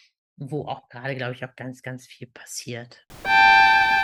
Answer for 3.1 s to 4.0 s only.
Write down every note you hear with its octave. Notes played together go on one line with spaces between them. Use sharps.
G5 A5